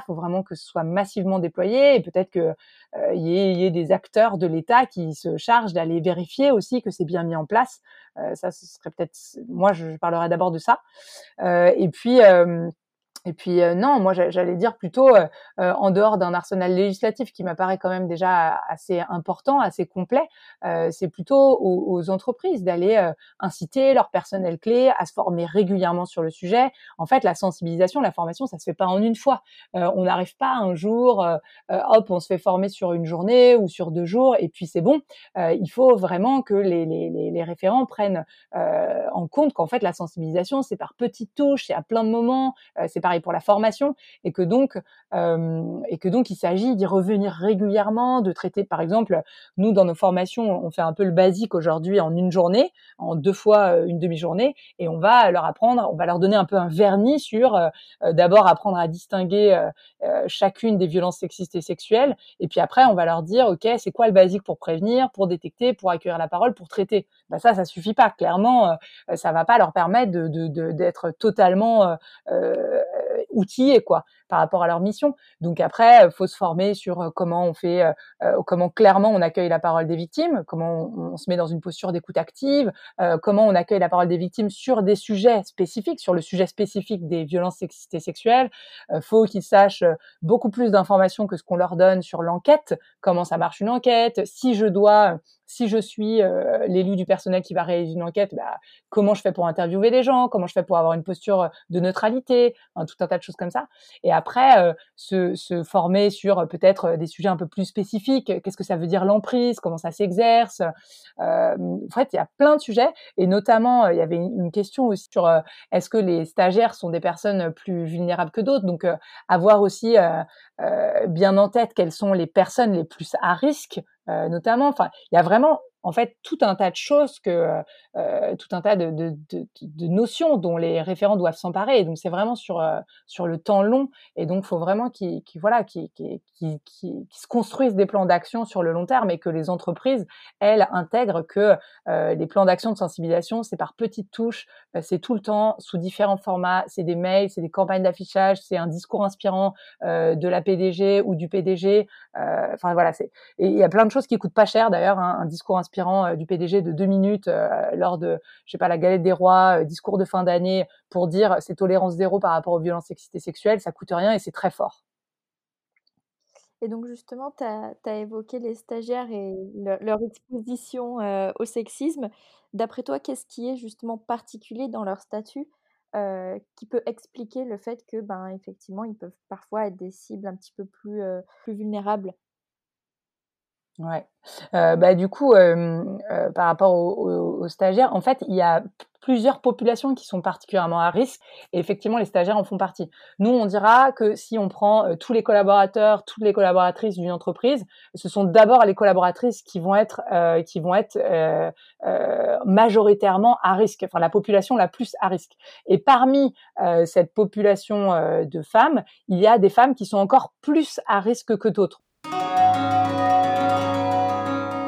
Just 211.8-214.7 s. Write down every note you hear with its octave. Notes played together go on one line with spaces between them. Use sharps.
D#4
F#4
F#3 G#4
G#2 F#4
G#2 C#4
F#3 F#4
F#3 B4
D#5
G#2 F#4
F#3 B3
G#2 C#4
D#4
G#2 F#4 G#4
F#3 B4
F#3 B4
G#2 G#4
F#3 C#4
D#4